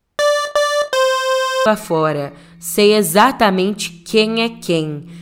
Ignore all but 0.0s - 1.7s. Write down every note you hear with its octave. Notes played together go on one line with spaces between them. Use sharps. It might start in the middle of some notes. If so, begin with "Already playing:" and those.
D5
D5
C5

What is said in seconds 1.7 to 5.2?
afora. Sei exatamente quem é quem.